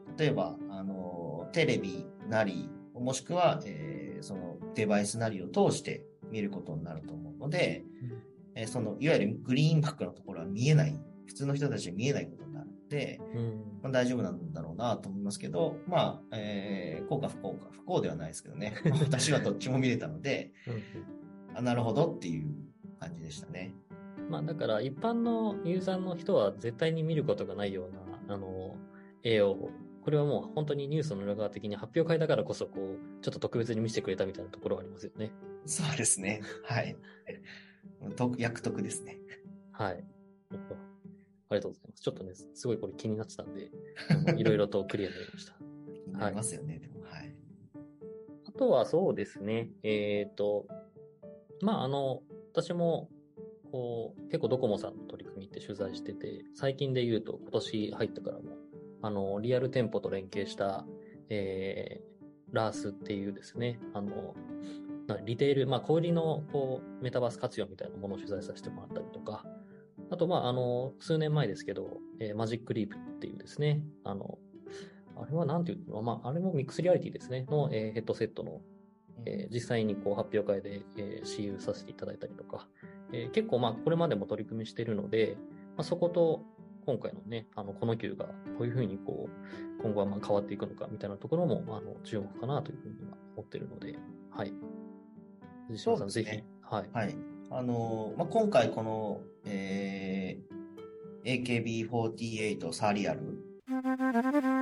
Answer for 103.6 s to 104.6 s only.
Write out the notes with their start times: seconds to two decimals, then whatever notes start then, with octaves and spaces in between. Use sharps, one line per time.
103.68 C4
103.83 C4
103.98 C4
104.13 A#3
104.23 C4
104.32 D4
104.42 C4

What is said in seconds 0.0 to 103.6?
例えば、あの、テレビなり、もしくは、えー、そのデバイスなりを通して見ることになると思うので、うん、えー、その、いわゆるグリーンバックのところは見えない、普通の人たちは見えないことになるので、うん、まあ、大丈夫なんだろうなと思いますけど、まあ、えー、幸か不幸か、不幸ではないですけどね。私はどっちも見れたので、うん、あなるほどっていう感じでしたね。まあだから一般のユーザーの人は絶対に見ることがないような、あの、絵を、これはもう本当にニュースの裏側的に発表会だからこそ、こう、ちょっと特別に見せてくれたみたいなところはありますよね。そうですね。はい。役得ですね。はい。ありがとうございます。ちょっとね、すごいこれ気になってたんで、いろいろとクリアになりました。気になりますよね、はい、でも、はい。あとはそうですね、えっ、ー、と、まあ、あの、私もこう、結構ドコモさんの取り組みって取材してて、最近で言うと今年入ったからも、あの、リアル店舗と連携した、えー、ラースっていうですね、あの、リテール、まあ、小売りの、こう、メタバース活用みたいなものを取材させてもらったりとか、あと、まあ、あの、数年前ですけど、えー、マジックリープっていうですね、あの、あれはなんていうのまあ、あれもミックスリアリティですね、の、えー、ヘッドセットの、えー、実際にこう発表会で、えー、使用させていただいたりとか、えー、結構まあこれまでも取り組みしてるので、まあ、そこと今回のね、あの、この球がどういうふうにこう、今後はまあ変わっていくのかみたいなところも、あの、注目かなというふうには思ってるので、はい。藤島さん、ね、ぜひ。はい。はい。あの、まあ、今回この、えー、AKB48 サーリアル